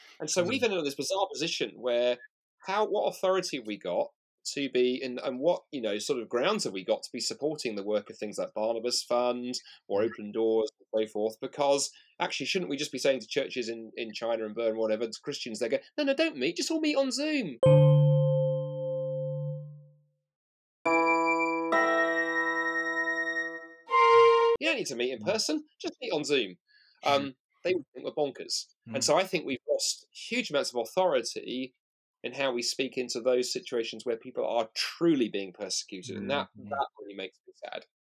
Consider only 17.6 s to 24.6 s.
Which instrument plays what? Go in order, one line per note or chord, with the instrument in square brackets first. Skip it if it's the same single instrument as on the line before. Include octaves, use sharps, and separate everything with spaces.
[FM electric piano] D3 C5
[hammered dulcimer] E3 [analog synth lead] D7
[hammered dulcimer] E5 G5 B5 [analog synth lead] A#6
[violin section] A#4 [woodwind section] C6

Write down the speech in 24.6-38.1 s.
You don't need to meet in mm. person, just meet on Zoom. Mm. Um, they would think we're bonkers, and so I think we've lost huge amounts of authority in how we speak into those situations where people are truly being persecuted, and that that really makes me sad.